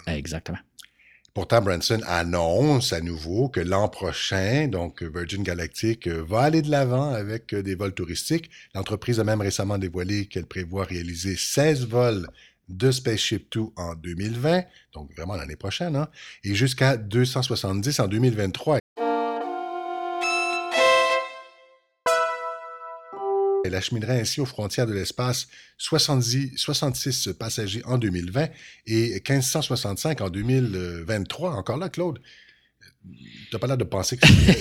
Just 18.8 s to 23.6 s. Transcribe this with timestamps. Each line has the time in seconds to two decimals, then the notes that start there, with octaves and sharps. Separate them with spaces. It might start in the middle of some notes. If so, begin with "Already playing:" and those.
18.99 A#3 D4
19.45 F4 F#5
20.21 E6
20.71 C5 E5
22.06 B4 E5
23.13 G4 B5